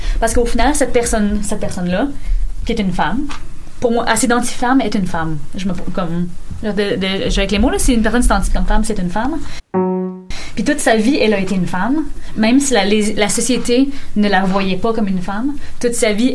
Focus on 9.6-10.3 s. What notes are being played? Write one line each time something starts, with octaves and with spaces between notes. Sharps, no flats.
F#3